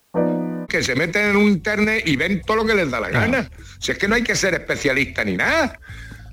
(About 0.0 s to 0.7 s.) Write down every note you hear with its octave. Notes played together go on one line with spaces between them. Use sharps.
F3 B3 D#4 B4 D5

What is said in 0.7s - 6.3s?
que se meten en un internet y ven todo lo que les da la gana. Si es que no hay que ser especialista ni nada.